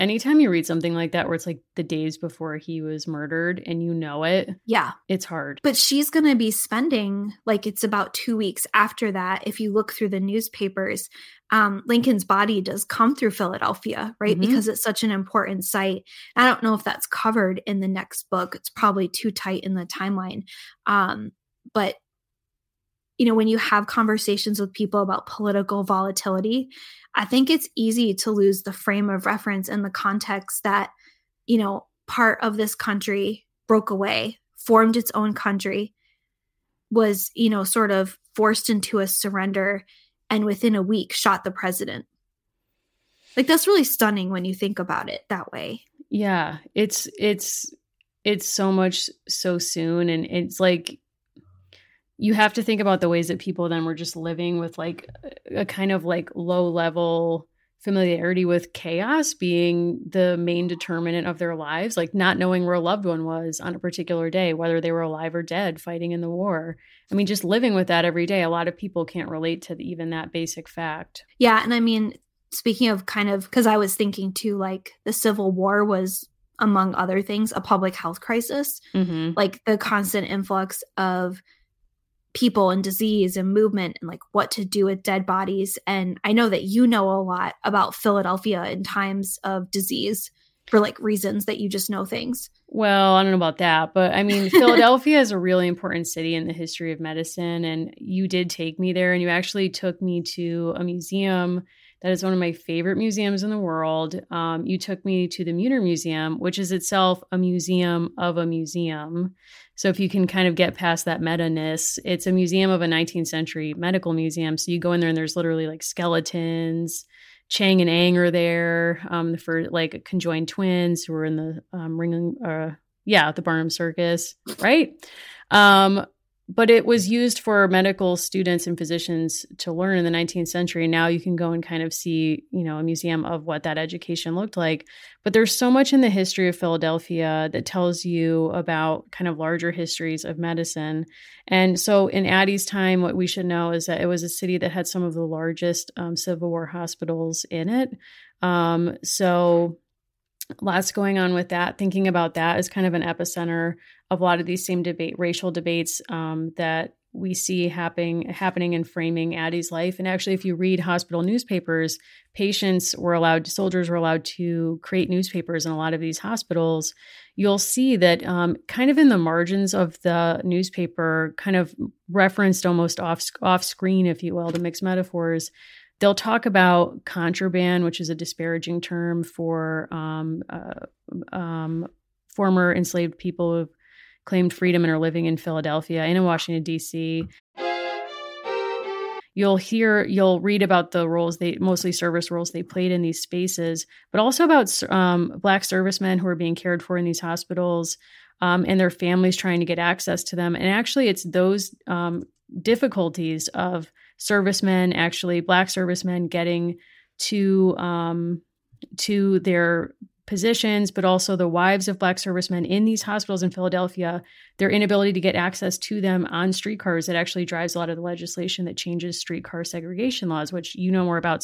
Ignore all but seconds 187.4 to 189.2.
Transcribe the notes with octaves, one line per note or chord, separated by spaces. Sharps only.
F4 G#4 C5 E5 F5
D5
G4 A#4 C5 G5 E6
G4 A4